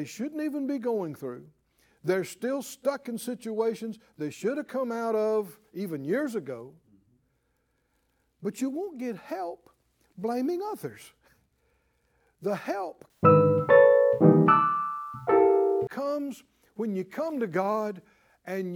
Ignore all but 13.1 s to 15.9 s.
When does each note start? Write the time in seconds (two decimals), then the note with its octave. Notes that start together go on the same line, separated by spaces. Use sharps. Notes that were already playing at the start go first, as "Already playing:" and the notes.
13.23 G#2 D3 D#3 B4 E6
13.69 A4 B4 C#5 A6
14.21 D#3 E3 G3 A#3 D#4
14.48 A5 D6 E6 F#6
15.27 E4 G4 A4 A#4 F5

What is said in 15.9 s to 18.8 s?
comes when you come to God and